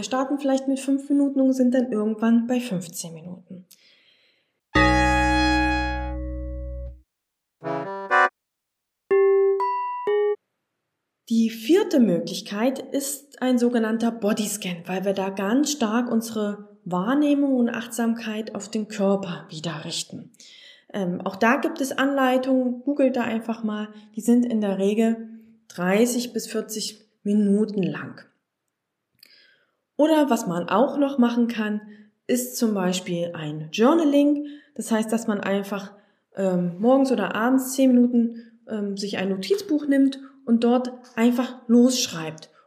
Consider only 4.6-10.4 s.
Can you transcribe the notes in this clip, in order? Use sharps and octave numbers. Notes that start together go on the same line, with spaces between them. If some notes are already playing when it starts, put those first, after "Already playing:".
B1 D#4 C#5 F5 F#5 G#5 B6
C#3 E3
G3
C4 F#4 B4 C5 D5
G4
B5
G#4